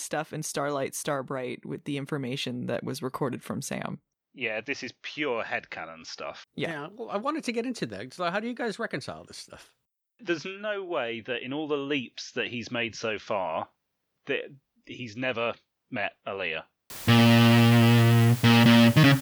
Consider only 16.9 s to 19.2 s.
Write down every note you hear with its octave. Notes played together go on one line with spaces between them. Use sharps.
A#2
A#2
A#2
D#3
C#3